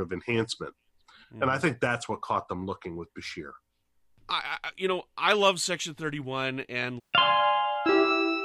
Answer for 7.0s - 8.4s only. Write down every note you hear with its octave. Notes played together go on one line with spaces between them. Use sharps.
D5 F5 G#5 C6
E4 G4 E6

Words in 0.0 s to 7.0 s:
of enhancement. And I think that's what caught them looking with Bashir. I, you know, I love Section Thirty One, and